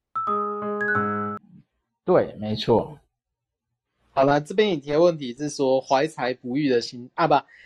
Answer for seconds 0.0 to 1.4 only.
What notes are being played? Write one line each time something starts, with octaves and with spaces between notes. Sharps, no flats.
E6
G#3 D#6
G#3
G#6
F#6
G#2 E6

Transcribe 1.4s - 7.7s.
对，没错。好了，这边你提的问题是说怀才不遇的心啊，不。